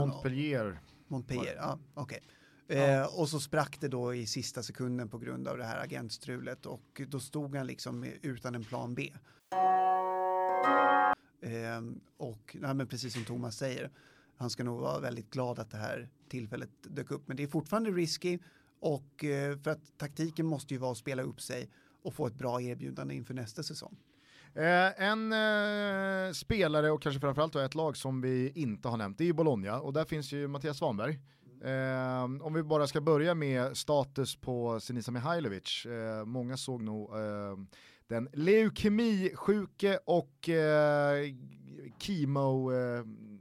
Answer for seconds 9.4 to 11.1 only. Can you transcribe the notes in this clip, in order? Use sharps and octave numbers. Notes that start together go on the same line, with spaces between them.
F#3
C5
C#4 C5 D#5 C6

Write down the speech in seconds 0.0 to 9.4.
Montpellier, Montpellier, ja okej. Eh, och så sprack det då i sista sekunden på grund av det här agentstrulet och då stod han liksom utan en plan B.